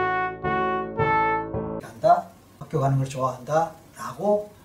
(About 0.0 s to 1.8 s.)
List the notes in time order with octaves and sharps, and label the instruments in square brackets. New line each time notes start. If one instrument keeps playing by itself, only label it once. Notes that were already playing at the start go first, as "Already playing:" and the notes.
Already playing: [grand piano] A1 A2 A3 [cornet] F#4
[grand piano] A1 A2 A3 [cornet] F#4
[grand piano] A1 A2 A3 [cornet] A4
[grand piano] A1 A2 A3